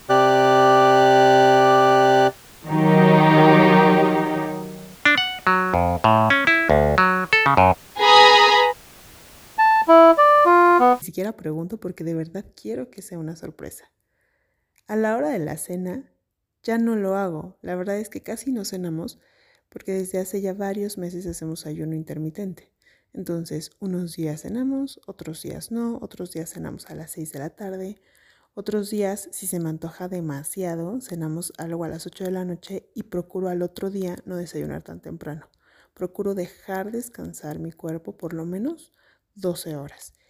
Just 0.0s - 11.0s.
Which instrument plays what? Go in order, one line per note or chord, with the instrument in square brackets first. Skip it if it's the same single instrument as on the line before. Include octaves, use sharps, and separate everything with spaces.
[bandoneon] C3 G4 D5 F#6
[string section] D#3 F#3 D#4 G4
[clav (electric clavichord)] D4
F#5
F#3
F2
A2
C#4
E4
D2
F#3
A4
C#3
F#2
[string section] G#4 B4 G#5 A#5 B5 D#6
[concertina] A5
E4
D5
F4
B3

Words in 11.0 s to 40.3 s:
siquiera pregunto porque de verdad quiero que sea una sorpresa. A la hora de la cena ya no lo hago. La verdad es que casi no cenamos porque desde hace ya varios meses hacemos ayuno intermitente. Entonces, unos días cenamos, otros días no, otros días cenamos a las 6 de la tarde, otros días, si se me antoja demasiado, cenamos algo a las 8 de la noche y procuro al otro día no desayunar tan temprano. Procuro dejar descansar mi cuerpo por lo menos 12 horas.